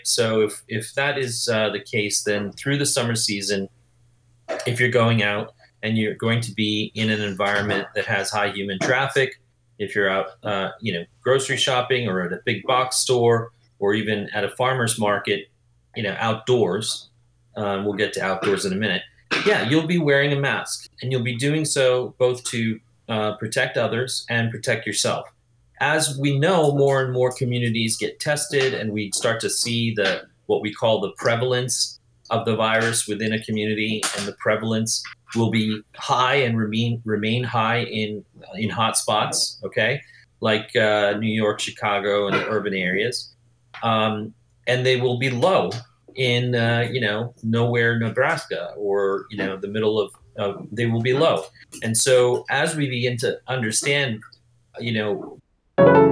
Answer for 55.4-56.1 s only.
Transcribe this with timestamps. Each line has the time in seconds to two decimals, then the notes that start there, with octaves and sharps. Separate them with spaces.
55.78 F#2 C#3 E3 C#5
55.87 B4
55.95 A4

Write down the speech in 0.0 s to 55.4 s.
So if if that is uh, the case, then through the summer season, if you're going out and you're going to be in an environment that has high human traffic, if you're out, uh, you know, grocery shopping or at a big box store or even at a farmer's market, you know, outdoors. Um, we'll get to outdoors in a minute. Yeah, you'll be wearing a mask, and you'll be doing so both to uh, protect others and protect yourself. As we know, more and more communities get tested, and we start to see the what we call the prevalence of the virus within a community, and the prevalence will be high and remain remain high in in hot spots. Okay, like uh, New York, Chicago, and the urban areas, um, and they will be low in uh, you know nowhere Nebraska or you know the middle of uh, they will be low. And so as we begin to understand you know